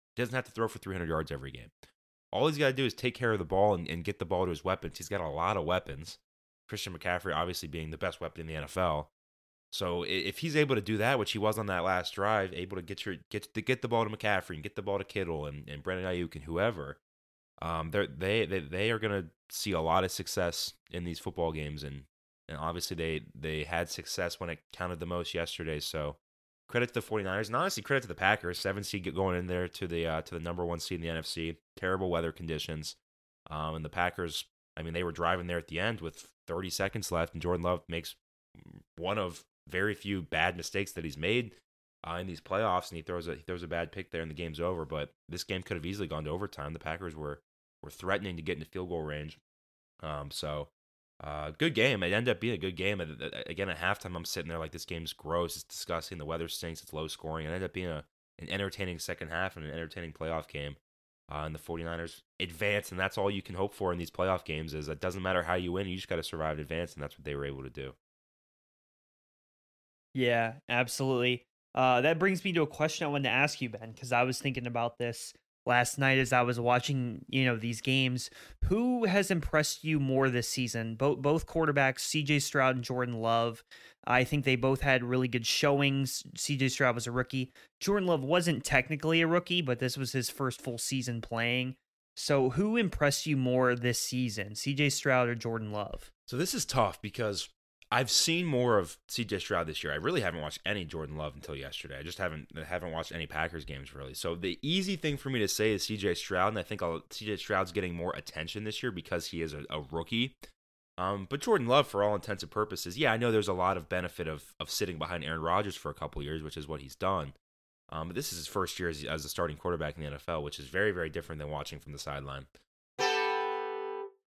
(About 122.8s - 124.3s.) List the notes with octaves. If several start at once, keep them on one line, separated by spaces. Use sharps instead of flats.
B3 G4 A4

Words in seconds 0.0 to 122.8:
He doesn't have to throw for 300 yards every game. All he's got to do is take care of the ball and, and get the ball to his weapons. He's got a lot of weapons. Christian McCaffrey obviously being the best weapon in the NFL. So if he's able to do that, which he was on that last drive, able to get your get to get the ball to McCaffrey and get the ball to Kittle and, and Brandon Aiyuk and whoever, um, they they they are gonna see a lot of success in these football games, and and obviously they they had success when it counted the most yesterday. So credit to the 49ers, and honestly credit to the Packers, seven seed going in there to the uh, to the number one seed in the NFC. Terrible weather conditions, um, and the Packers. I mean, they were driving there at the end with 30 seconds left, and Jordan Love makes one of very few bad mistakes that he's made uh, in these playoffs, and he throws a he throws a bad pick there, and the game's over. But this game could have easily gone to overtime. The Packers were were threatening to get into field goal range. Um, so uh, good game. It ended up being a good game. Again, at halftime, I'm sitting there like this game's gross. It's disgusting. The weather stinks. It's low scoring. It ended up being a an entertaining second half and an entertaining playoff game. Uh, and the 49ers advance, and that's all you can hope for in these playoff games. Is it doesn't matter how you win, you just got to survive and advance, and that's what they were able to do. Yeah, absolutely. Uh, that brings me to a question I wanted to ask you, Ben, because I was thinking about this last night as I was watching, you know, these games. Who has impressed you more this season? Both both quarterbacks, CJ Stroud and Jordan Love. I think they both had really good showings. CJ Stroud was a rookie. Jordan Love wasn't technically a rookie, but this was his first full season playing. So, who impressed you more this season, CJ Stroud or Jordan Love? So this is tough because I've seen more of CJ Stroud this year. I really haven't watched any Jordan Love until yesterday. I just haven't haven't watched any Packers games really. So the easy thing for me to say is CJ Stroud, and I think I'll, CJ Stroud's getting more attention this year because he is a, a rookie. Um, but Jordan Love, for all intents and purposes, yeah, I know there's a lot of benefit of of sitting behind Aaron Rodgers for a couple years, which is what he's done. Um, but this is his first year as, as a starting quarterback in the NFL, which is very very different than watching from the sideline.